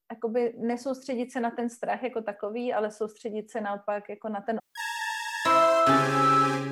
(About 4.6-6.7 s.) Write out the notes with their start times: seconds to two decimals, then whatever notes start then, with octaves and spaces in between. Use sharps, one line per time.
4.75 A5 A#5 G#6
5.45 E4 C5 C6 E6
5.86 C#3 C4 G4 A4 G#5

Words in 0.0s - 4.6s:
jakoby nesoustředit se na ten strach jako takový, ale soustředit se naopak jako na ten